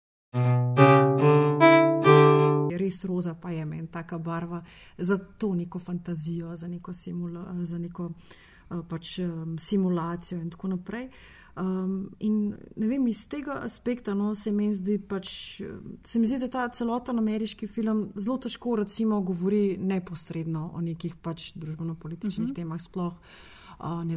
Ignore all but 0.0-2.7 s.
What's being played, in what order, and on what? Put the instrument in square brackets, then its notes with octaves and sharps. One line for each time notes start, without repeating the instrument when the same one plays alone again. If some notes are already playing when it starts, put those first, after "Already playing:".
[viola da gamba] B2
[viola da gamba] C#3 [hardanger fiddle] G4
[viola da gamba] D3
[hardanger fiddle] E4
[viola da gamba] D3 [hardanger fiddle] G4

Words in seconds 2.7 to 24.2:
je res roza, pa je meni taka barva za to neko fantazijo, za neko, simula, za neko eh, pač, um, simulacijo in tako naprej. Um, in ne vem, iz tega aspekta no, se mi zdi, pač, eh, se mi zdi, da ta celoten ameriški film zelo težko recimo govori neposredno o nekih pač družbeno-političnih Mhm. temah sploh. Uh, ne